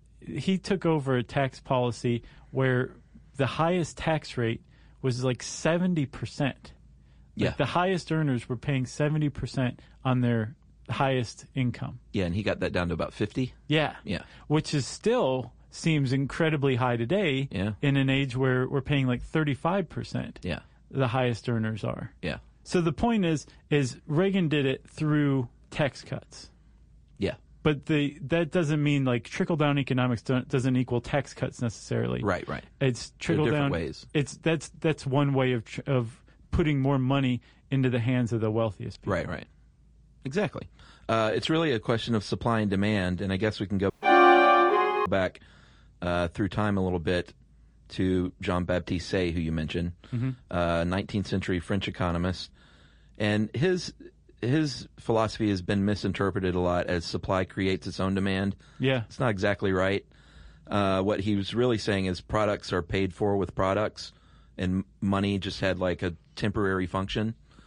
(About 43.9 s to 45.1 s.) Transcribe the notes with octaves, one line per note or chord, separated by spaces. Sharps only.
C#4 F4 D5 F#5 G5
F#4 G#4 C6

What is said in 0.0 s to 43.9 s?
he took over a tax policy where the highest tax rate was like 70%. Yeah. The highest earners were paying 70% on their highest income. Yeah, and he got that down to about 50. Yeah. Yeah. Which is still seems incredibly high today Yeah. in an age where we're paying like 35%. Yeah. The highest earners are. Yeah. So the point is is Reagan did it through tax cuts. But the that doesn't mean like trickle down economics don't, doesn't equal tax cuts necessarily. Right, right. It's trickle down ways. It's that's that's one way of tr- of putting more money into the hands of the wealthiest people. Right, right. Exactly. Uh, it's really a question of supply and demand, and I guess we can go